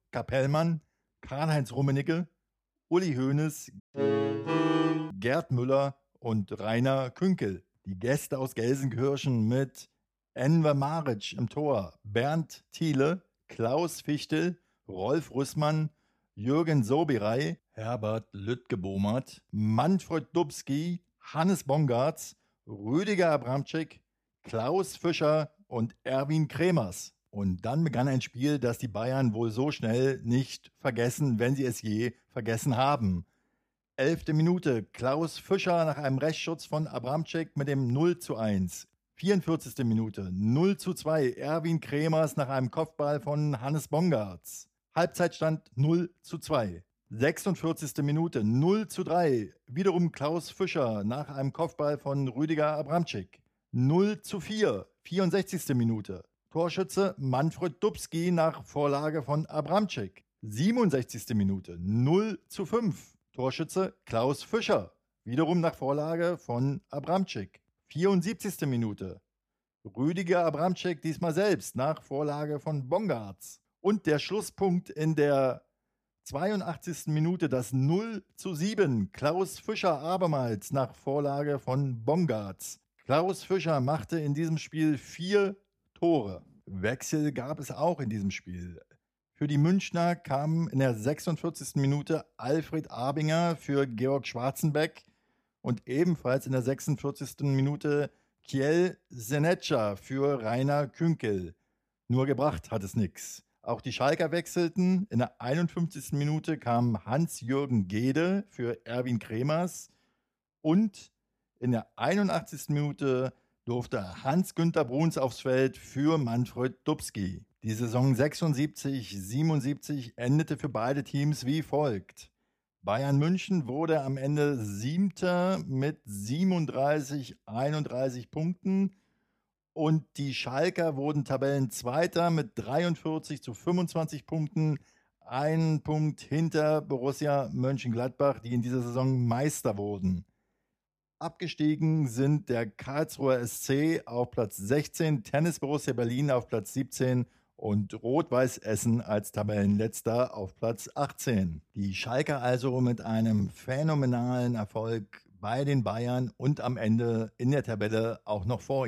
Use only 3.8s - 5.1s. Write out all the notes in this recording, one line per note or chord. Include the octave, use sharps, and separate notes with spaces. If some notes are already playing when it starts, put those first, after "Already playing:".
A2 C#3
D#3 E3 G4 A#4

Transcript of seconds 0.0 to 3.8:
Kapellmann, Karl-Heinz Rummenigge, Uli Hoeneß,